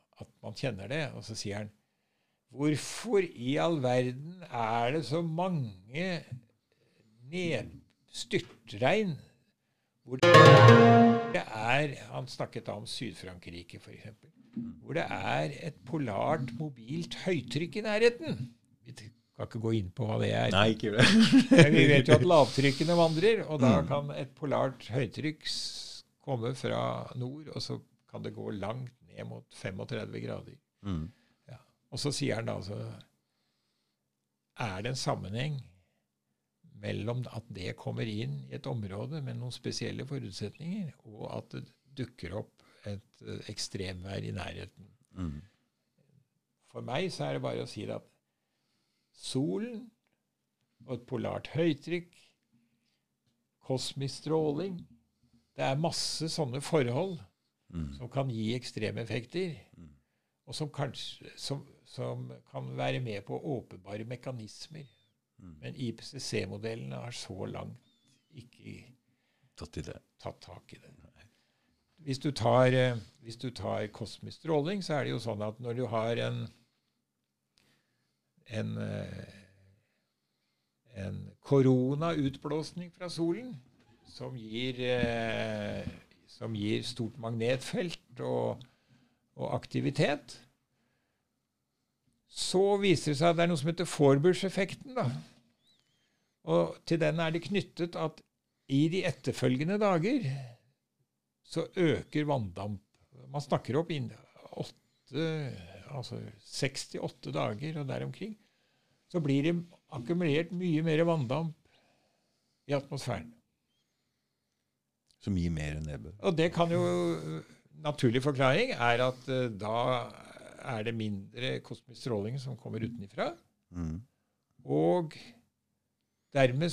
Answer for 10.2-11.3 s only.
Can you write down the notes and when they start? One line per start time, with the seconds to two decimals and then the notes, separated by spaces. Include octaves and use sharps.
10.23 F3
10.34 D#3
10.45 C#3
10.57 A#2
10.68 A#3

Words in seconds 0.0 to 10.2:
at man kjenner det? Og så sier han Hvorfor i all verden er det så mange ned, styrtregn hvor